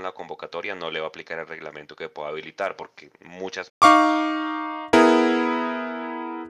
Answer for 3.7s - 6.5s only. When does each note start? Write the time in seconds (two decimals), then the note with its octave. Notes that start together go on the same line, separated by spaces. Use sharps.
3.82 D#4 F5 C#6 D6
4.93 B3 E4 G#4 A#4